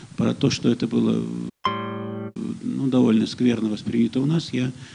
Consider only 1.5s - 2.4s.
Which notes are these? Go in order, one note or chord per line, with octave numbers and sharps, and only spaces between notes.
A2 G3 C6